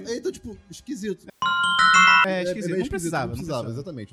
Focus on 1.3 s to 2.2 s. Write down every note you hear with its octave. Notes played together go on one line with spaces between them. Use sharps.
C6 F6
G7
E6 F#6 A#6 B6 G7
C#6 F6 C7 E7 G7
B5 B6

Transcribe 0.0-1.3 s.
É, então, tipo, esquisito.